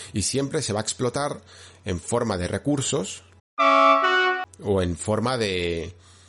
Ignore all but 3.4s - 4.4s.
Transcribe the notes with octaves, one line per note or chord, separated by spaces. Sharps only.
C#4 E5 D6
F#4